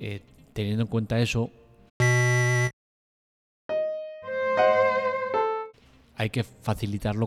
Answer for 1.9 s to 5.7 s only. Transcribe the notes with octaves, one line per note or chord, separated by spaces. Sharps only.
B2 B6
D#5
C5
D#5 F#5
A4